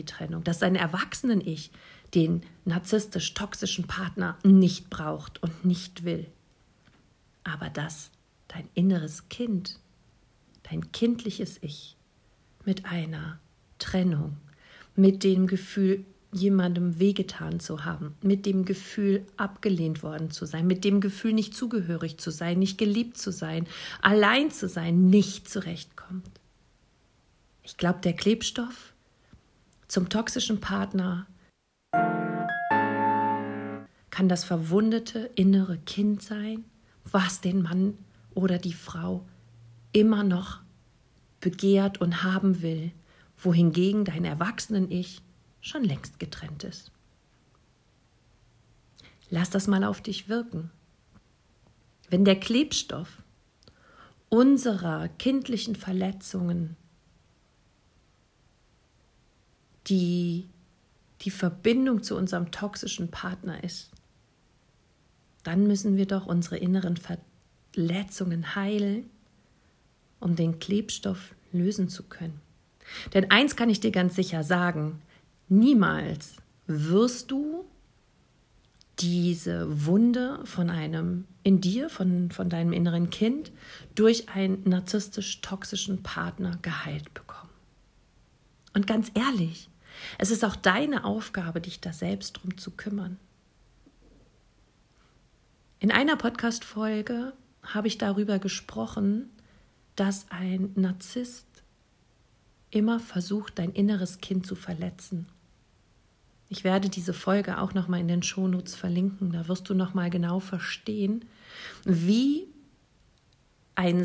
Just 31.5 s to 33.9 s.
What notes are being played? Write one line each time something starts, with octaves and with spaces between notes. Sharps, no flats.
D#3 F3 A3 F5
G#6
A2 G#3 C#4 A5